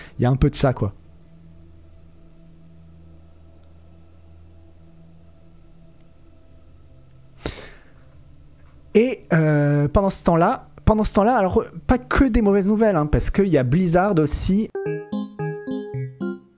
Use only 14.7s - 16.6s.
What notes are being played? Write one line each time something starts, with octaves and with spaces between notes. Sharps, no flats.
G4
D#3 G#4
G#3 C4
D#3 G#4
G#3 C4
C3
G3 C4 F4